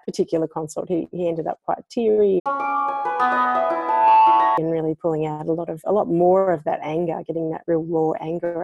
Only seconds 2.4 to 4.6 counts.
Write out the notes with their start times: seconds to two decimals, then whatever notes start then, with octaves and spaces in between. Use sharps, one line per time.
2.46 C#4
2.60 D6
2.88 G#5
3.05 B4
3.20 B3
3.32 D#5
3.55 E5
3.70 E4
3.89 A5
4.07 C#6
4.27 E4
4.40 A#5